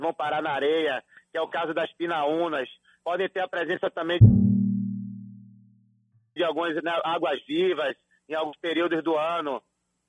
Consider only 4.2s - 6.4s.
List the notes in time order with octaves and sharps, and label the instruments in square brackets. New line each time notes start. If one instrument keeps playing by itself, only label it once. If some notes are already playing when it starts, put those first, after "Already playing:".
[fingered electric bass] A#2 G3